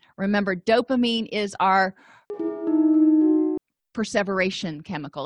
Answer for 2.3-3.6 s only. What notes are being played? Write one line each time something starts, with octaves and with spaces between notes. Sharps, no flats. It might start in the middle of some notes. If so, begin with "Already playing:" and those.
Already playing: G#4
E4
D#4
D#4
F#4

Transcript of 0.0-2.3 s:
Remember, dopamine is our